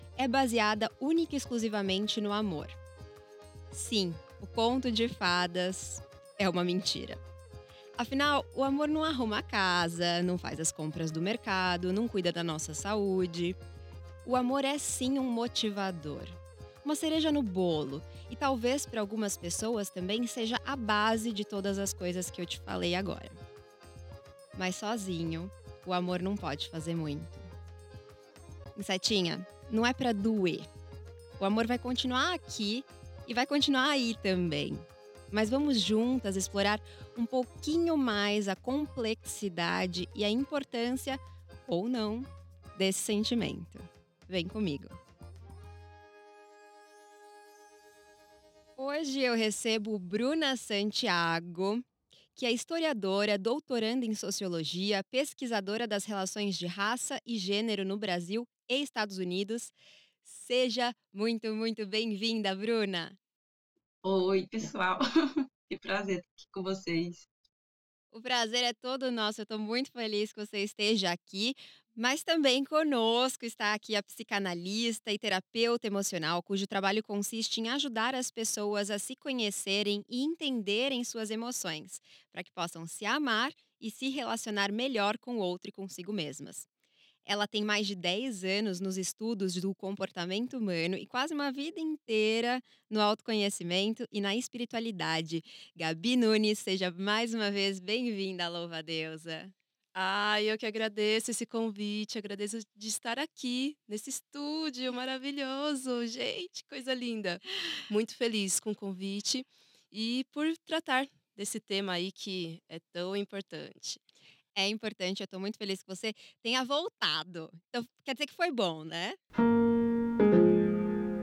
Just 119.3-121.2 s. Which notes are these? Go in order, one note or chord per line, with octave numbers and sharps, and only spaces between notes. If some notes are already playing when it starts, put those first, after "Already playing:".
A#3
G#3
F3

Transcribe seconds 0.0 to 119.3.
é baseada única e exclusivamente no amor. Sim, o conto de fadas é uma mentira. Afinal, o amor não arruma a casa, não faz as compras do mercado, não cuida da nossa saúde. O amor é sim um motivador, uma cereja no bolo e talvez para algumas pessoas também seja a base de todas as coisas que eu te falei agora. Mas sozinho, o amor não pode fazer muito. Insetinha, não é para doer. O amor vai continuar aqui e vai continuar aí também. Mas vamos juntas explorar um pouquinho mais a complexidade e a importância, ou não, desse sentimento. Vem comigo. Hoje eu recebo Bruna Santiago, que é historiadora, doutoranda em sociologia, pesquisadora das relações de raça e gênero no Brasil e Estados Unidos. Seja muito, muito bem-vinda, Bruna. Oi, pessoal. que prazer estar aqui com vocês. O prazer é todo nosso. Eu estou muito feliz que você esteja aqui, mas também conosco está aqui a psicanalista e terapeuta emocional, cujo trabalho consiste em ajudar as pessoas a se conhecerem e entenderem suas emoções, para que possam se amar e se relacionar melhor com o outro e consigo mesmas. Ela tem mais de 10 anos nos estudos do comportamento humano e quase uma vida inteira no autoconhecimento e na espiritualidade. Gabi Nunes, seja mais uma vez bem-vinda Louva Deusa. Ah, eu que agradeço esse convite, agradeço de estar aqui nesse estúdio maravilhoso. Gente, coisa linda. Muito feliz com o convite e por tratar desse tema aí que é tão importante é importante. Eu estou muito feliz que você tenha voltado. Então, quer dizer que foi bom, né?